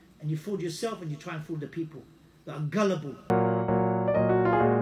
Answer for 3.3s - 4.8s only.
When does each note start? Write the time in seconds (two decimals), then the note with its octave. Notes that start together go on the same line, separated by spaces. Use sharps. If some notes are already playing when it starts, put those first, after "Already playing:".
Already playing: A#2 F#3 A#3 F#5
3.68 A#2 F#3 A#3
4.08 D5
4.14 A#2 F#3 A#3 D#5
4.29 F#4
4.45 F4
4.53 G#4
4.60 A#2 G#3 F#4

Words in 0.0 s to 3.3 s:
and you fooled yourself, and you try and fool the people that are gullible,